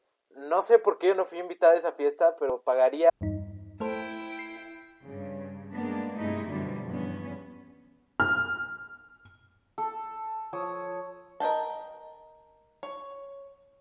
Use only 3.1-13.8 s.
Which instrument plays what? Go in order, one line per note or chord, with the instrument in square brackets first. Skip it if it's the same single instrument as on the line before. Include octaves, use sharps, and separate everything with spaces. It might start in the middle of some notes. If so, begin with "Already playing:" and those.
[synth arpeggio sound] E2 G2 D#4
[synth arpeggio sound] A3 A4 C5 [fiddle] E4 G5
[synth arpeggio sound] C7
[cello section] G2 C#3
G#3 A#3 B3 D4
G2 C3 G#3 A3 D#4 E4
F#2 B2 D3 F3 G3
E2 G2 B3 C#4
[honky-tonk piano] F6
[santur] A4
F3 C#5 D#6 E6
[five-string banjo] A#4 D#5 G5 A5
C#5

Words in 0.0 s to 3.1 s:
no sé por qué yo no fui invitada a esa fiesta, pero pagaría...